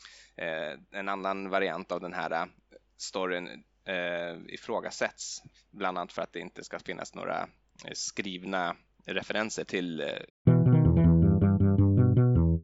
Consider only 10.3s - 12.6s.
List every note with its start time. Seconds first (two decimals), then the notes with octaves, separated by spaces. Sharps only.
10.47 B2 E3
10.66 B2
10.72 D#3
10.85 E2
10.97 E3
11.04 E2
11.22 G2
11.42 G2
11.60 G2
11.78 G2
11.97 B2
12.17 B2
12.35 E2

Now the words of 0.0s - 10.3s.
eh, en annan variant av den här eh, storyn eh, ifrågasätts, bland annat för att det inte ska finnas några eh, skrivna referenser till eh,